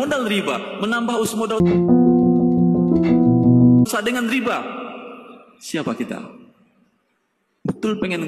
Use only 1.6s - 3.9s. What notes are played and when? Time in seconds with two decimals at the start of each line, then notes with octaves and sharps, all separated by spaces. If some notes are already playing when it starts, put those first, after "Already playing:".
Already playing: F3 F4
1.71 F3
1.88 B3
2.05 F4
2.23 F3
2.40 B3
2.57 F3
2.75 F3
2.91 E4
3.08 B3
3.26 B2
3.43 B2
3.61 B3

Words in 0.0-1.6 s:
modal riba, menambah modal